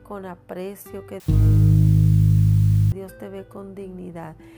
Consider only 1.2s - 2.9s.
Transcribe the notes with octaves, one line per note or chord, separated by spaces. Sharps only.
G#1 D#3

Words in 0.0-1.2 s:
con aprecio, que